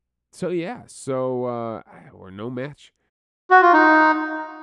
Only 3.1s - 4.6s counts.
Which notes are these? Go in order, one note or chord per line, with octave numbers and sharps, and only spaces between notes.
F#4
F4
D#4